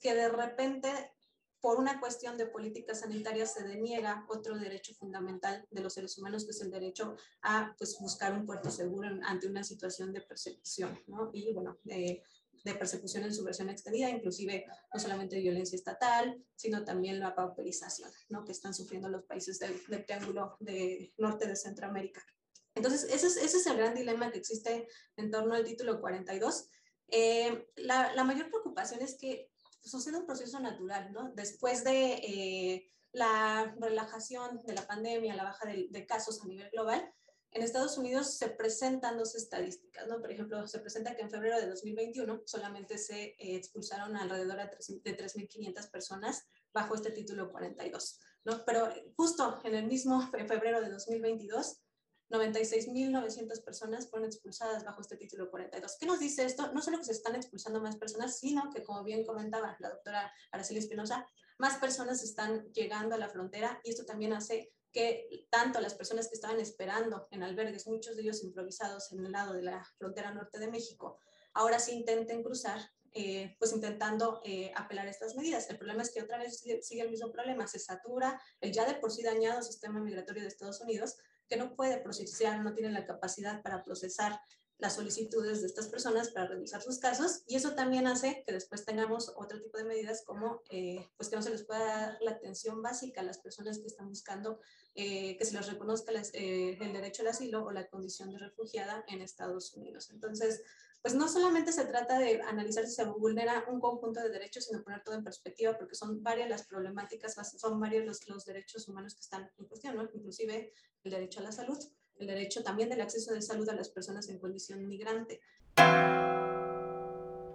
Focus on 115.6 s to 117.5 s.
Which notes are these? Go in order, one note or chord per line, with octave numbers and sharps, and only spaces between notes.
E3 F#3 C4 F5